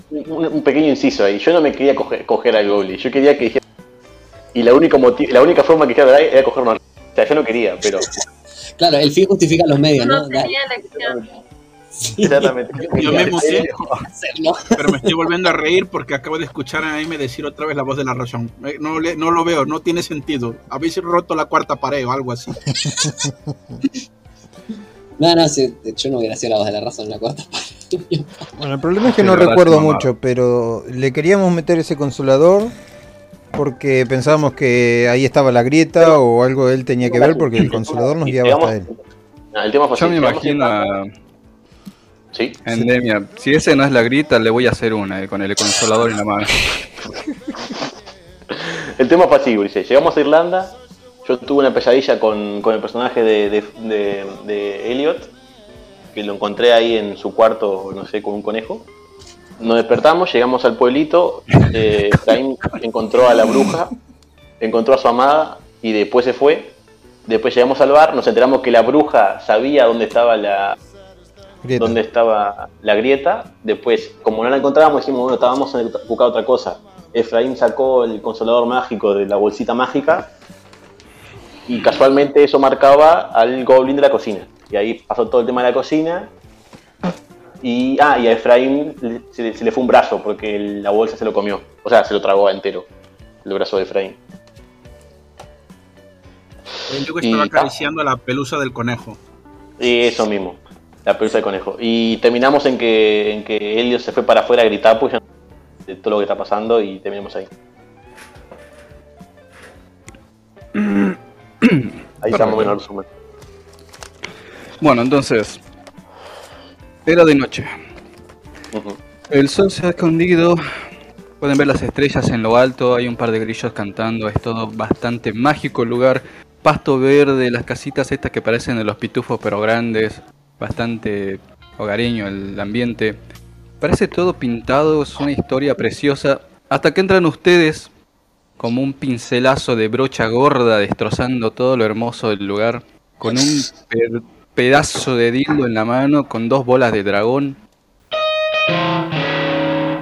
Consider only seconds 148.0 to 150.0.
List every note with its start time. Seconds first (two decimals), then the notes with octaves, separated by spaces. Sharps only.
148.13 D#5
148.54 D#5
148.69 E3 C5
149.12 D#3 C#4